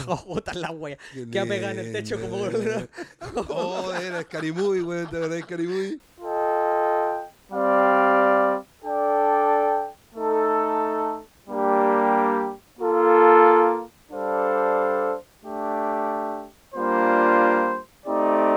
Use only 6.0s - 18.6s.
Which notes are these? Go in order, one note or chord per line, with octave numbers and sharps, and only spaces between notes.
F4 A4 D#5 G5
G3 C4 G4 D5 F5
D4 A4 D5 G5
A3 D#4 A4
G3 A#3 D4 G4
A#3 F4 A4
G3 D4 A4 C5 F5
A3 D4 G4
G3 A#3 D4 F4 C5
A3 C4 D#4 G4 D5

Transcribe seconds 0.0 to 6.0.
Puta la wea. Que ha pegado en el techo como. Oh, era Scary Movie, weón. ¿Te acordás de Scary Movie?